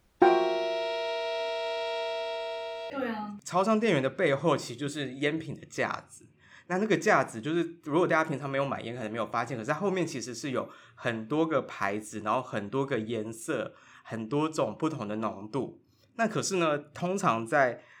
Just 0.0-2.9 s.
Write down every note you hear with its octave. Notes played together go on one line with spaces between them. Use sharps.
F4 F#4 A#4 E5 G5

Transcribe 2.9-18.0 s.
对啊。超商店员的背后其实就是烟品的架子。那那个架子就是，如果大家平常没有买烟，可能没有发现，可是它后面其实是有很多个牌子，然后很多个颜色。很多种不同的浓度，那可是呢，通常在